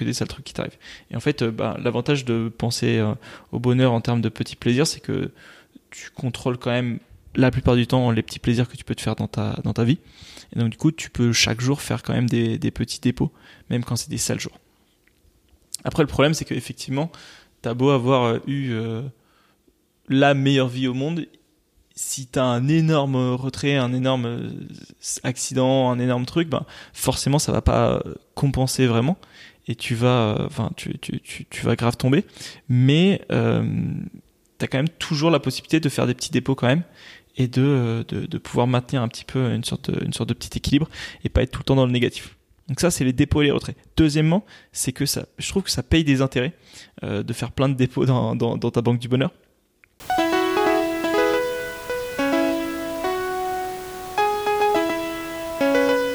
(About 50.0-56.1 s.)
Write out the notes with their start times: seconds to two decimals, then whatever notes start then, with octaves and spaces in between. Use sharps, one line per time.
50.10 F#5
50.18 E4 E5
50.32 F#4 F#5
50.57 G#4 G#5
50.66 E4 E5
51.04 E4 E5
51.14 G#4
51.18 B4
51.33 B4
51.90 B4
52.19 C#4 C#5
52.32 E4 E5
53.04 F#4 F#5
54.18 G#4 G#5
54.46 G#4 G#5
54.60 G#4 G#5
54.75 E4 E5
54.89 E4 E5
55.61 C#4 C#5
55.75 B4
55.89 B4